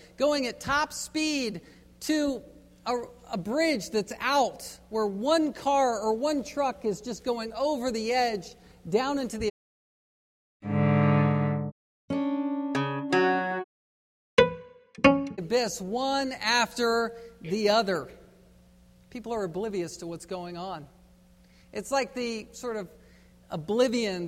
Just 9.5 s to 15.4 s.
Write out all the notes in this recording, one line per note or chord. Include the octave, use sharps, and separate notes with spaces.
G#2 D3
C#4 D4
C#3
F#3 F#4
B4
C#4